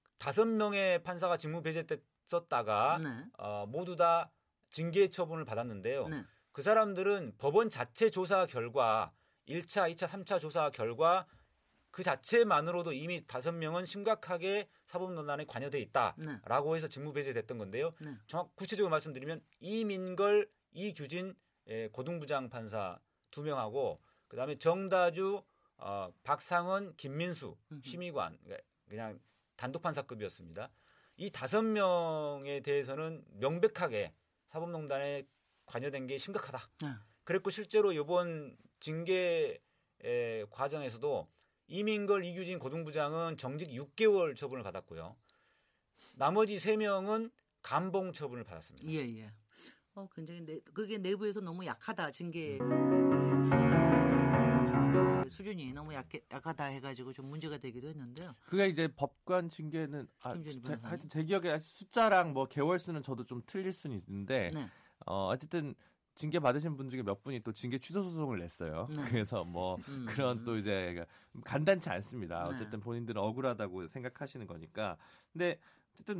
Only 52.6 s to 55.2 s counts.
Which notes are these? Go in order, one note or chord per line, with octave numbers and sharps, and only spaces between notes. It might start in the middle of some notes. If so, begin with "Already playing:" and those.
Already playing: C#3 F#3 B3
D#4
F#3
C#3
C#3
D#2
E3
B3
C#3
D#2
B2
C#2
F#3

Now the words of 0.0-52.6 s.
다섯 명의 판사가 직무 배제됐었다가 네. 어, 모두 다 징계 처분을 받았는데요. 네. 그 사람들은 법원 자체 조사 결과 1차, 2차, 3차 조사 결과 그 자체만으로도 이미 다섯 명은 심각하게 사법논란에 관여돼 있다라고 네. 해서 직무 배제됐던 건데요. 네. 정확 구체적으로 말씀드리면 이민걸, 이규진 예, 고등부장 판사 두 명하고 그다음에 정다주, 어, 박상은, 김민수 심의관 그러니까 그냥 단독 판사급이었습니다. 이 다섯 명에 대해서는 명백하게 사법농단에 관여된 게 심각하다. 네. 그랬고 실제로 이번 징계 과정에서도 이민걸, 이규진 고등부장은 정직 6개월 처분을 받았고요. 나머지 3명은 감봉 처분을 받았습니다. 예, 예. 어, 굉장히 내, 그게 내부에서 너무 약하다. 징계